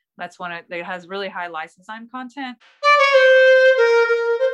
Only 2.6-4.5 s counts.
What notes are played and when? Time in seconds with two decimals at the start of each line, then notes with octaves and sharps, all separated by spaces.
2.82 D5
2.98 C#5
3.13 C5
3.76 A#4
4.07 A#4
4.38 C5